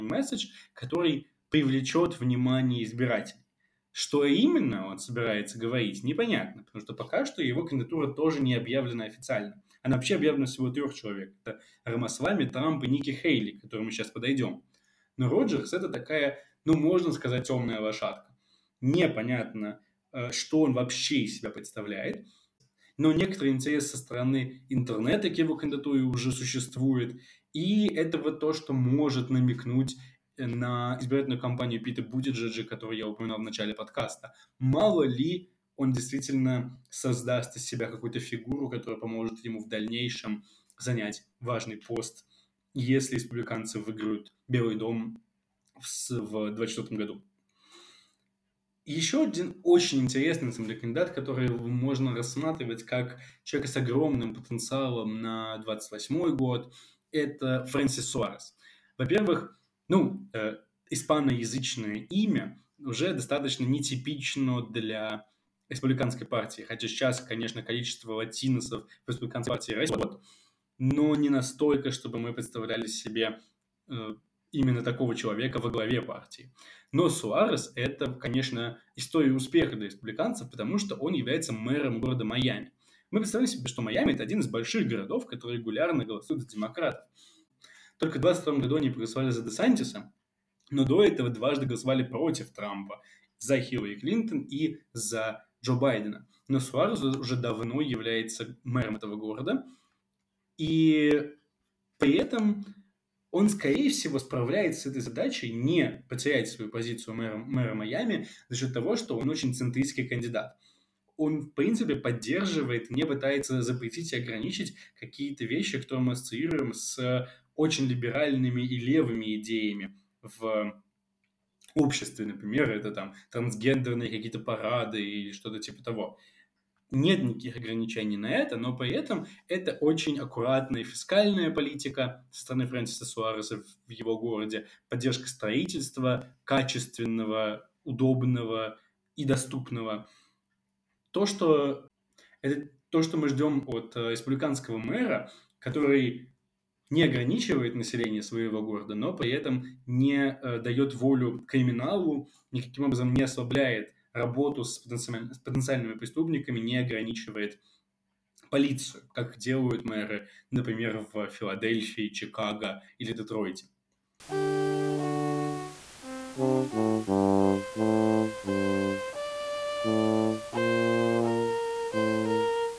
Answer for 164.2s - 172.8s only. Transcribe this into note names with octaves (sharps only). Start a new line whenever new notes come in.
D3 G4
F#4
C4
C3 D4
A2 F#4
G2 G4
C5
A2 C5
G2 C5
D5
A2
A#2 C5
A#4
A2 C5
A#4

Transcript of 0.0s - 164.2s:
месседж, который привлечет внимание избирателей. Что именно он собирается говорить, непонятно, потому что пока что его кандидатура тоже не объявлена официально. Она вообще объявлена всего трех человек. Это Рамасвами, Трамп и Ники Хейли, к которым мы сейчас подойдем. Но Роджерс это такая, ну, можно сказать, темная лошадка. Непонятно, э, что он вообще из себя представляет– но некоторый интерес со стороны интернета к его кандидатуре уже существует, и это вот то, что может намекнуть на избирательную кампанию Пита Будиджиджа, которую я упоминал в начале подкаста. Мало ли он действительно создаст из себя какую-то фигуру, которая поможет ему в дальнейшем занять важный пост, если республиканцы выиграют Белый дом в 2024 году. Еще один очень интересный, на кандидат, который можно рассматривать как человека с огромным потенциалом на 28 год, это Фрэнсис Суарес. Во-первых, ну, э, испаноязычное имя уже достаточно нетипично для республиканской партии, хотя сейчас, конечно, количество латиносов в республиканской партии растет, но не настолько, чтобы мы представляли себе э, именно такого человека во главе партии. Но Суарес– это, конечно, история успеха для республиканцев, потому что он является мэром города Майами. Мы представляем себе, что Майами– это один из больших городов, который регулярно голосует за демократов. Только в 2022 году они проголосовали за Десантиса, но до этого дважды голосовали против Трампа, за Хиллари Клинтон и за Джо Байдена. Но Суарес уже давно является мэром этого города, и при этом он, скорее всего, справляется с этой задачей не потерять свою позицию мэра, мэра Майами за счет того, что он очень центристский кандидат. Он, в принципе, поддерживает, не пытается запретить и ограничить какие-то вещи, которые мы ассоциируем с очень либеральными и левыми идеями в обществе, например, это там трансгендерные какие-то парады или что-то типа того нет никаких ограничений на это, но при этом это очень аккуратная фискальная политика со стороны Фрэнсиса Суареса в его городе, поддержка строительства качественного, удобного и доступного. То, что, это то, что мы ждем от э, республиканского мэра, который не ограничивает население своего города, но при этом не э, дает волю криминалу, никаким образом не ослабляет работу с, потенциальными, с потенциальными преступниками не ограничивает полицию, как делают мэры, например, в Филадельфии, Чикаго или Детройте.